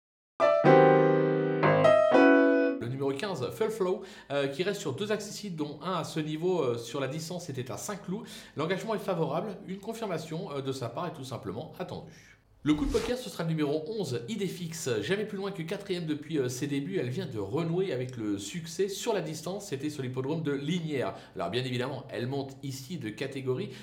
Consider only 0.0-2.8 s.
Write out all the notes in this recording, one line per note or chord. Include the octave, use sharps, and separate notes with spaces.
D5 E5 D6
D#3 F#3 B3 C4 G4
G#1 C4
D#5 E5
B3 C#4 E4 F#4 B4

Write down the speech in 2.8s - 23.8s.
Le numéro 15, Full Flow, euh, qui reste sur deux accessites, dont un à ce niveau sur la distance c'était à 5 clous. L'engagement est favorable, une confirmation de sa part est tout simplement attendue. Le coup de poker, ce sera le numéro 11, Idéfix. Jamais plus loin que quatrième depuis euh, ses débuts. Elle vient de renouer avec le succès sur la distance. C'était sur l'hippodrome de Linière. Alors, bien évidemment, elle monte ici de catégorie.